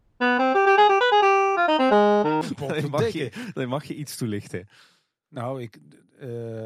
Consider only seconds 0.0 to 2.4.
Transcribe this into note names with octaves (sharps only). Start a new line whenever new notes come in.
B3
C4
G4
G4
G#4
G4
B4
G#4
G4
F4
D#4
C4
G#3
D#3